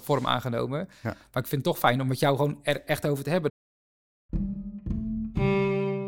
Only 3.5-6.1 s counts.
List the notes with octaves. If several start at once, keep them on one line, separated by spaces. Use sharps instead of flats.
G3 G#3
D#1 A3
C#3 G3